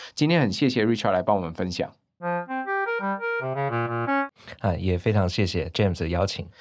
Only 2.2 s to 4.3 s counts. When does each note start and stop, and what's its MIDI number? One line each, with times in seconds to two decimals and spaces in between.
2.21 2.39 53
2.49 2.61 60
2.67 2.85 67
2.87 2.96 70
3.00 3.13 55
3.19 3.41 70
3.42 3.53 48
3.55 3.68 49
3.70 3.82 46
3.87 4.03 46
4.07 4.21 61